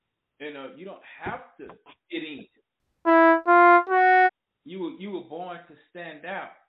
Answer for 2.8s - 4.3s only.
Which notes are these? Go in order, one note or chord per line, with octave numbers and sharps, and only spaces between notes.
E4
F4
F#4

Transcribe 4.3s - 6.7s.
You were you were born to stand out.